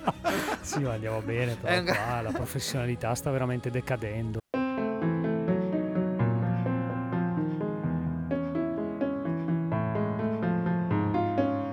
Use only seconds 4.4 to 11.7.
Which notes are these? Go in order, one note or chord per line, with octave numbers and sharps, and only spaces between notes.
C4
A3
E3
A3
F#3
D#4
F#3
A#2
F3
C4
C4
F3
D#3
G#3
E2
E2
C#4
E4
G#3
C#4
E3
E3
A2
G#3
A3
F3
F3
G#2
F4
C#4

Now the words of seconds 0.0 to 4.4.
sì, ma andiamo bene, però qua la professionalità sta veramente decadendo.